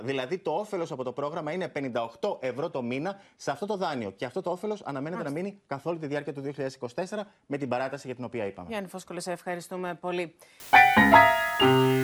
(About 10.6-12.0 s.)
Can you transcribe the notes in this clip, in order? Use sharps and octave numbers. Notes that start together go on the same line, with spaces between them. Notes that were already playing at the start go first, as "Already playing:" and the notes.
F#5 G5 A6 B6 D7
C#2 A#6
E5 F5 A#5 D#6 G#6 B6
C3 G4 F7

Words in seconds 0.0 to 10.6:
Δηλαδή το όφελο από το πρόγραμμα είναι 58 ευρώ το μήνα σε αυτό το δάνειο. Και αυτό το όφελο αναμένεται να μείνει καθ' όλη τη διάρκεια του 2024 με την παράταση για την οποία είπαμε. Γιάννη Φόσκολε, σε ευχαριστούμε πολύ.